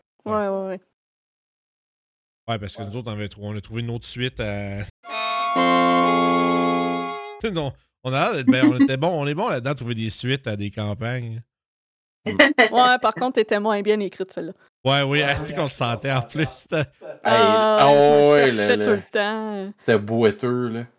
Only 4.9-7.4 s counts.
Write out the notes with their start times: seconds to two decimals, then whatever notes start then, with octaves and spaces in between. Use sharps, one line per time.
5.10 A3 F5 C#6 D#6
5.56 F2 C4 C6
6.05 G#4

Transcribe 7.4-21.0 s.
non, on, a l'air d'être- ben, on était bon, on est bon là-dedans à trouver des suites à des campagnes. Ouais, par contre, t'étais moins bien écrite, celle-là. Ouais, oui, est-ce qu'on le sentait en plus? C'était- Ah, ah je me ouais, tout le- temps. C'était boiteux,